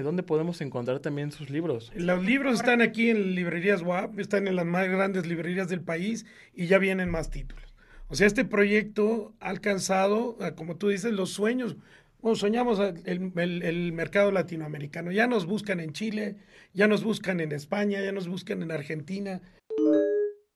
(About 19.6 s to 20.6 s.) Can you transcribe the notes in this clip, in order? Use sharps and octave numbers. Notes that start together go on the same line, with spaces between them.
A4
D#4
D5
G#4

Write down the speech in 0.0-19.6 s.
¿Dónde podemos encontrar también sus libros? Los libros están aquí en librerías WAP, están en las más grandes librerías del país y ya vienen más títulos. O sea, este proyecto ha alcanzado, como tú dices, los sueños. Bueno, soñamos el, mercado latinoamericano. Ya nos buscan en Chile, ya nos buscan en España, ya nos buscan en Argentina.